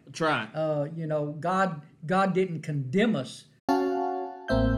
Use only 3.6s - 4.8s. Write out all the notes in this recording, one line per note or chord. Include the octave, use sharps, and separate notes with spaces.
C#4 F#4 F5 F#5 G#5 A5
A1 A#3 C4 E5 G6